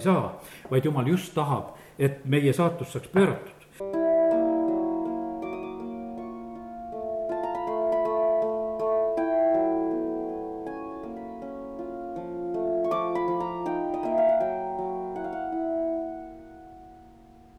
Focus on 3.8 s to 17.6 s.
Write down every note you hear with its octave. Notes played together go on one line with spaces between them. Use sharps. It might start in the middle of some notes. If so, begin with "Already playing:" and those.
Already playing: G3
E4
A#3
F#3
A#3
F#3 D6
D#6
D6
A#3
F4 C#6
F4
A3
F4 A5
A#5
B5
A3 C6
B5
A3
A3
A3
E4 G5
F#3
B3
B3
C#4 G#5
A5
A#3
B5
C#4
F4
F3
A3
C#6
F3 D6
B5
F3
A#5
D#4 G5
D#5
A#3 E5
F5
F#5
F#3 G5
F#3
E4 F#5
F5
F#5
E4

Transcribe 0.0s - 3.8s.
saa, vaid jumal just tahab, et meie saatus saaks pööratud.